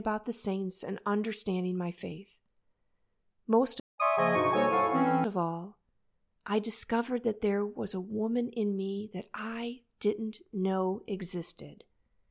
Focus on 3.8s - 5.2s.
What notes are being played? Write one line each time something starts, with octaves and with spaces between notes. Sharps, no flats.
D5 E5 G#5 C6 C#6 D#6
C#3 F3 A#3 G#4 D#5 G#5
G2 B2 D#4 F#4 C#6
G3 A#3 A4 C5 C#5 G#5
E4 A4 F5 F#5 C#6
E3 C4 C#4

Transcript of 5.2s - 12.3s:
of all, I discovered that there was a woman in me that I didn't know existed.